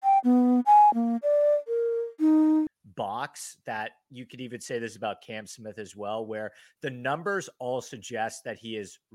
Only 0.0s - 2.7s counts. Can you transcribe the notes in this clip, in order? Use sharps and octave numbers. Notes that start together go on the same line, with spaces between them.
G5
B3
G#5
A#3
D5
A#4
D#4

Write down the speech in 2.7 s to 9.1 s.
box that you could even say this about Cam Smith as well, where the numbers all suggest that he is